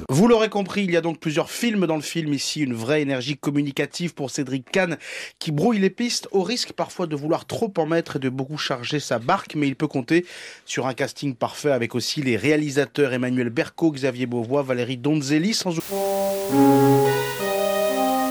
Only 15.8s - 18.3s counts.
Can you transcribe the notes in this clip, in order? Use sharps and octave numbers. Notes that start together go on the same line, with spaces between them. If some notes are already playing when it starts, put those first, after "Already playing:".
G3
C3 C#4 G#4
B4 A#5
G3 D#5
C4